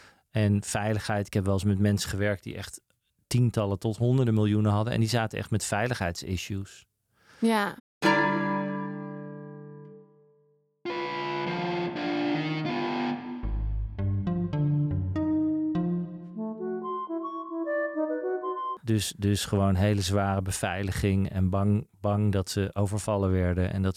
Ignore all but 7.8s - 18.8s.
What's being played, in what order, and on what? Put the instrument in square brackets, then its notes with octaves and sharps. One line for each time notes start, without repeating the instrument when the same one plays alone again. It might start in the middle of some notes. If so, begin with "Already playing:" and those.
[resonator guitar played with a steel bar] D3 G3 E4 D5 A#5
[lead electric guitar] F4 B4
D#2 F3
D4 F4
D#3
B3 F4
[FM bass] G#1
G2
F3
D3
F#2
D#4
F3
[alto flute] A3
F#4
C6
E4
C#6
E4
D5
D#4
B4
F#4
C6
C6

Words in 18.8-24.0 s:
Dus, dus gewoon hele zware beveiliging en bang, bang dat ze overvallen werden en dat